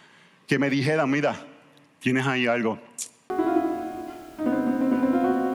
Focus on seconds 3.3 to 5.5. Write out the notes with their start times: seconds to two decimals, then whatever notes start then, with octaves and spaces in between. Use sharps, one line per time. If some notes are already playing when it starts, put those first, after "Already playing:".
Already playing: F#4 G#4
3.38 E4
3.46 F4
3.56 E4
4.38 D#4
4.46 B3
4.52 C4
4.67 B3
4.81 C4
4.91 B3
5.03 C4
5.13 F4
5.24 F#4